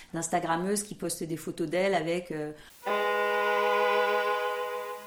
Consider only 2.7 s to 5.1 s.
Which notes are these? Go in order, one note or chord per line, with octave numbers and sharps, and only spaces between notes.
G#3 B4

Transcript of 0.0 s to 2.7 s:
d'Instagrammeuses qui postent des photos d'elles avec, euh,